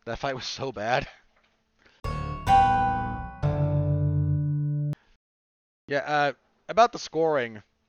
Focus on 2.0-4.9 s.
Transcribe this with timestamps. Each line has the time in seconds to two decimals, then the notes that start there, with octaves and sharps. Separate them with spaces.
2.04 D1 D2 C#5
2.47 D#1 B1 F2 B4 C#5 G5
3.42 F#1 D3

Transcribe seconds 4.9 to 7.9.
Yeah, uh, about the scoring,